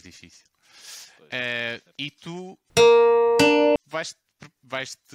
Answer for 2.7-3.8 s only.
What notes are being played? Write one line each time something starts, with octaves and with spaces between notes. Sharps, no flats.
A#3
D4